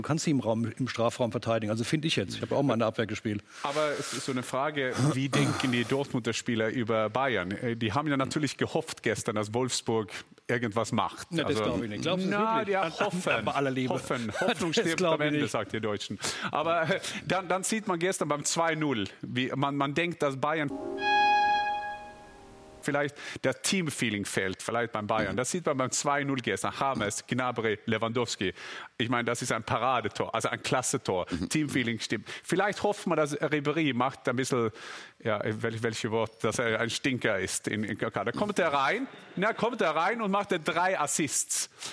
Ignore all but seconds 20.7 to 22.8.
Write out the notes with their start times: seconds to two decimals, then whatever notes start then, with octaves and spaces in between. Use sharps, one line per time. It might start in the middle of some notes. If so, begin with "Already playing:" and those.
Already playing: C#4 D#4 G4
20.80 F4
21.00 G#5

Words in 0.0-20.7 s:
Du kannst sie im, Raum, im Strafraum verteidigen. Also finde ich jetzt. Ich habe auch mal in der Abwehr gespielt. Aber es ist so eine Frage, wie denken die Dortmunder Spieler über Bayern? Äh, Die haben ja natürlich gehofft gestern, dass Wolfsburg irgendwas macht. Na, das glaube ich nicht. Glaubst du na, wirklich? ja, hoffen. bei aller Liebe. Hoffen. Hoffnung stirbt am Ende, sagt ihr Deutschen. Aber äh, dann, dann sieht man gestern beim 2-0, wie man, man denkt, dass Bayern